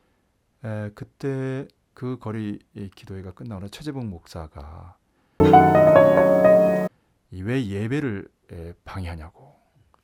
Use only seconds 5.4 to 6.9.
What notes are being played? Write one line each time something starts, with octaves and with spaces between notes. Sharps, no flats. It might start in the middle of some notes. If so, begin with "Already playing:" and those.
Already playing: F#2 D#3 F#3 A4
F#5
D#5
D#5
C#5
C#5
D#5